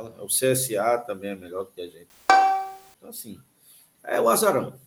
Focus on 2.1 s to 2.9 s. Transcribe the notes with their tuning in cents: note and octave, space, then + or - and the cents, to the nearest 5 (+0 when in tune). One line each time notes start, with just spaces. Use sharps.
G4 -30